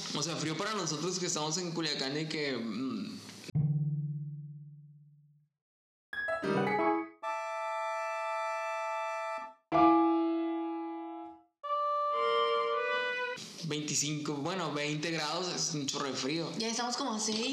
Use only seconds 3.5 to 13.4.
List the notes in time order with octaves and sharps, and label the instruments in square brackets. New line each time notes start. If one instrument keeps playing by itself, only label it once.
[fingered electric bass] D3 E3
[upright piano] G#6
E5
D#3 G3 D#4
[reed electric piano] C#3 B4 F#5
[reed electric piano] G#4 [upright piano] B6 C#7
[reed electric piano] E4 G#4 C#6 [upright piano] D#6
[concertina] E5 A5 D6
[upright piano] E4 E5 F5 G#5 D6
[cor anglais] D5
[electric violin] A#4 C6
B4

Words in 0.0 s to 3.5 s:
O sea, frío para nosotros que estamos en Culiacán y que mm,